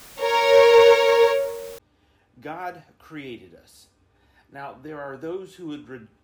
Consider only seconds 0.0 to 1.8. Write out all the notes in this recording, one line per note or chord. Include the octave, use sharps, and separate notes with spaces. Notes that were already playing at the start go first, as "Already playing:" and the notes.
A#4 C#5